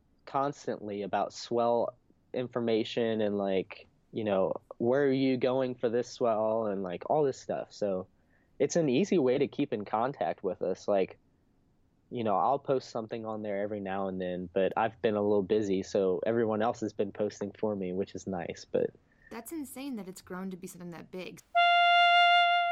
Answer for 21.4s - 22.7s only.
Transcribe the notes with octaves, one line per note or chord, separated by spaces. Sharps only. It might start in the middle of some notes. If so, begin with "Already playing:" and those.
F5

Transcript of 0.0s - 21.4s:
constantly about swell information and like you know where are you going for this swell and like all this stuff. So it's an easy way to keep in contact with us. Like you know, I'll post something on there every now and then, but I've been a little busy, so everyone else has been posting for me, which is nice. But That's insane that it's grown to be something that big.